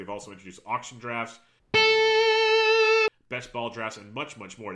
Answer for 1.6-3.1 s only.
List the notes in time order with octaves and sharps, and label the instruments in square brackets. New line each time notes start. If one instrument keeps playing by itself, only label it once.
[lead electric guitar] A4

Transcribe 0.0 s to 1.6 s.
They've also introduced auction drafts,